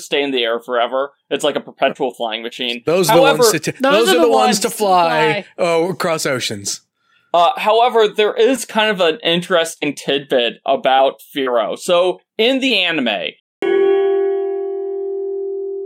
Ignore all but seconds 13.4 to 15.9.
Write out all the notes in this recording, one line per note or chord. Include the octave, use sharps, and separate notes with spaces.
F4 G4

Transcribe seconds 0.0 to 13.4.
stay in the air forever. It's like a perpetual flying machine. Those are However, the ones to t- those, are the ones to fly, oh across oceans. Uh, however, there is kind of an interesting tidbit about Fearow. So, in the anime,